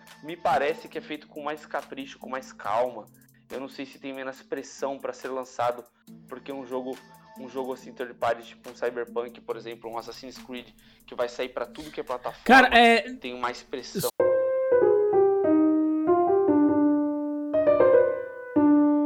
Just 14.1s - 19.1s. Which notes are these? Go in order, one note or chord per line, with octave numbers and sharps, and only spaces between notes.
C5
B4
G#4
G4
D#4
F4
G4
D4
D4
D#5
D5
C5
B4
D4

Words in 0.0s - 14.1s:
me parece que é feito com mais capricho, com mais calma. Eu não sei se tem menos pressão para ser lançado, porque um jogo um jogo assim third party, tipo um Cyberpunk, por exemplo, um Assassin's Creed, que vai sair para tudo que é plataforma. Cara, é tem mais pressão.